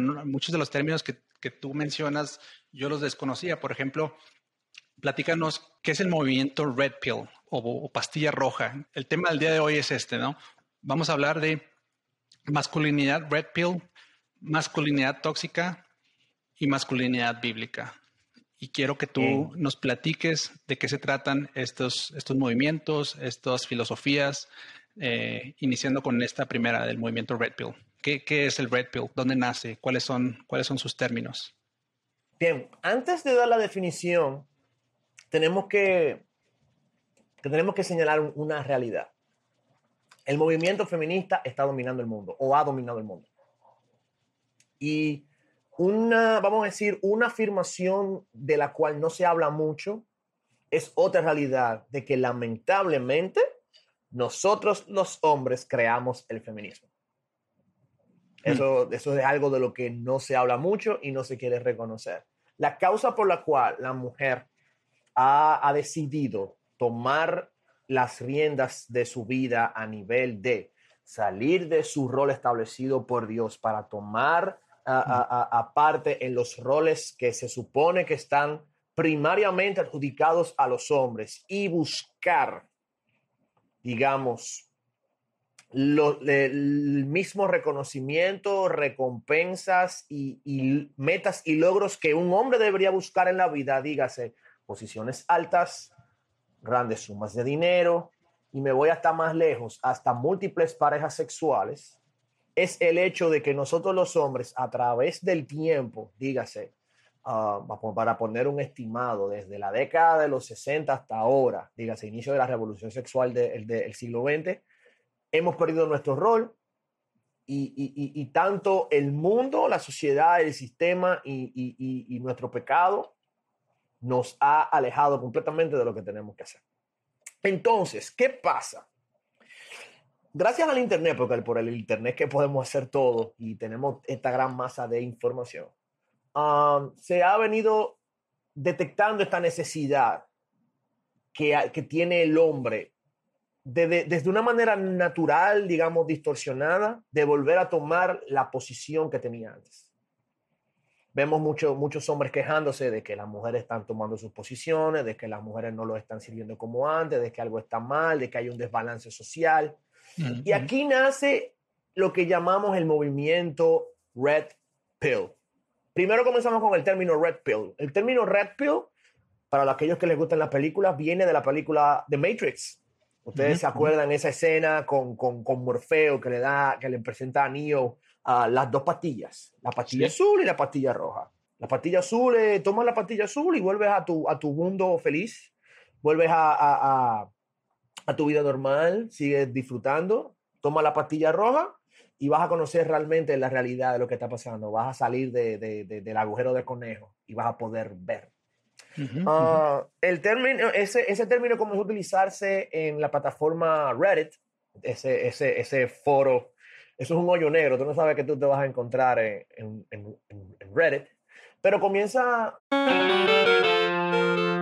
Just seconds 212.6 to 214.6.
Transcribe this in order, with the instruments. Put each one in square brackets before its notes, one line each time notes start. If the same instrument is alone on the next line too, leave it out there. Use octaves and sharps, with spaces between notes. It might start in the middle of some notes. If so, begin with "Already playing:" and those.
[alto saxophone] C#4
C4
[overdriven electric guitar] F#3 [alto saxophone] C#4
[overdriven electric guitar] F#3
[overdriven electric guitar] G3 [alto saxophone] F#4
[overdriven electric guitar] G3 [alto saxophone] A4
[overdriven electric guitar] F#3 [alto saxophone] A#4
[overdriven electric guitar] F3 [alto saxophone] A4
[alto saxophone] A#4
A4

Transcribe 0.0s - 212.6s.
muchos de los términos que, que tú mencionas yo los desconocía. Por ejemplo, platícanos qué es el movimiento Red Pill o, o, pastilla roja. El tema del día de hoy es este, ¿no? Vamos a hablar de masculinidad Red Pill, masculinidad tóxica y masculinidad bíblica. Y quiero que tú Bien. nos platiques de qué se tratan estos, estos movimientos, estas filosofías, eh, iniciando con esta primera del movimiento Red Pill. ¿Qué, ¿Qué, es el Red Pill? ¿Dónde nace? ¿Cuáles son, ¿Cuáles son sus términos? Bien, antes de dar la definición, tenemos que, que tenemos que señalar una realidad. El movimiento feminista está dominando el mundo o ha dominado el mundo. Y una, vamos a decir, una afirmación de la cual no se habla mucho es otra realidad de que lamentablemente nosotros los hombres creamos el feminismo. Eso, eso es algo de lo que no se habla mucho y no se quiere reconocer. La causa por la cual la mujer ha, ha decidido tomar las riendas de su vida a nivel de salir de su rol establecido por Dios para tomar a, parte en los roles que se supone que están primariamente adjudicados a los hombres y buscar, digamos, el mismo reconocimiento, recompensas y, metas y logros que un hombre debería buscar en la vida, dígase, posiciones altas, grandes sumas de dinero, y me voy hasta más lejos, hasta múltiples parejas sexuales, es el hecho de que nosotros los hombres, a través del tiempo, dígase, ah, para poner un estimado, desde la década de los 60 hasta ahora, dígase, inicio de la revolución sexual del siglo XX, hemos perdido nuestro rol y, tanto el mundo, la sociedad, el sistema y, nuestro pecado nos ha alejado completamente de lo que tenemos que hacer. Entonces, ¿qué pasa? Gracias al Internet, porque por el Internet que podemos hacer todo y tenemos esta gran masa de información, um, se ha venido detectando esta necesidad que, que tiene el hombre desde una manera natural, digamos, distorsionada, de volver a tomar la posición que tenía antes. Vemos mucho, muchos hombres quejándose de que las mujeres están tomando sus posiciones, de que las mujeres no lo están sirviendo como antes, de que algo está mal, de que hay un desbalance social. Y aquí nace lo que llamamos el movimiento Red Pill. Primero comenzamos con el término Red Pill. El término Red Pill, para aquellos que les gustan las películas, viene de la película The Matrix Ustedes se acuerdan esa escena con, con, con, Morfeo que le da, que le presenta a Neo las dos pastillas, la pastilla azul y la pastilla roja. La pastilla azul, eh, tomas la pastilla azul y vuelves a tu, a tu mundo feliz, vuelves a, a, a, tu vida normal, sigues disfrutando, toma la pastilla roja y vas a conocer realmente la realidad de lo que está pasando. Vas a salir de, de, del agujero de conejo y vas a poder ver. Ah, el término, ese, ese término comenzó a utilizarse en la plataforma Reddit, ese, ese, ese foro. Eso es un hoyo negro, tú no sabes que tú te vas a encontrar en, en, en, Reddit, pero comienza